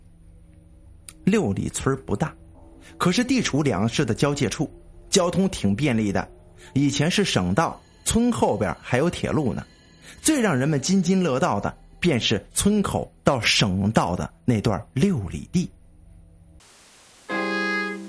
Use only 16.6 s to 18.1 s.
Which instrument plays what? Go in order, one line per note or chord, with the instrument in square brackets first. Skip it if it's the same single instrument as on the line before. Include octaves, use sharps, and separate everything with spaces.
[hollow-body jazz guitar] G3 E4 C5 [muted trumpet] G#4